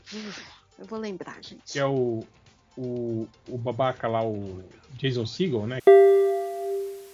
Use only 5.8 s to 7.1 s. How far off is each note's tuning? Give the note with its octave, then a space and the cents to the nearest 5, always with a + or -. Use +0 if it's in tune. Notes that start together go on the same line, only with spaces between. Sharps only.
G4 +5 F5 -25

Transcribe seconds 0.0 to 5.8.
Uf, Eu vou lembrar, gente. Que é o. O, o babaca lá, o Jason Segel, né?